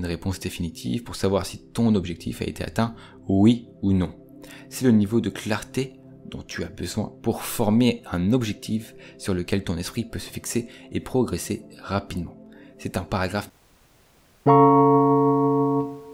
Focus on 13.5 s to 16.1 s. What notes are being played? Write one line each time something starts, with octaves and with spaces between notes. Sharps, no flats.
C#3 C#4 A4 F5 A#5 C#6